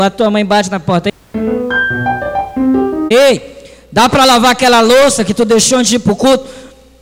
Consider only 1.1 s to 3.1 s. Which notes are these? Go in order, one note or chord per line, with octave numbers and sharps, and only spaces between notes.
A3
B3
G6
B2
G5
D5
G5
C4
G4
D#4